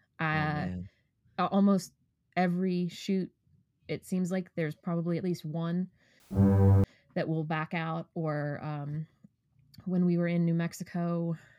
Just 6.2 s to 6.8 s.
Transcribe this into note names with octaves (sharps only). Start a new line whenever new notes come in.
G2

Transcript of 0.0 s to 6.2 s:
oh, uh oh, almost every shoot it seems like there's probably at least one